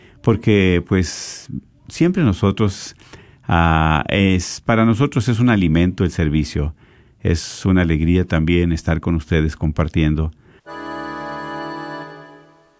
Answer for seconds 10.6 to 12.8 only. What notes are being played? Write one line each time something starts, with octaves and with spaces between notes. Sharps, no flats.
D2 D#3 E4 G#4 D5 F#6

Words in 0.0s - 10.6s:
Porque pues siempre nosotros, ah, es, para nosotros es un alimento el servicio. Es una alegría también estar con ustedes compartiendo.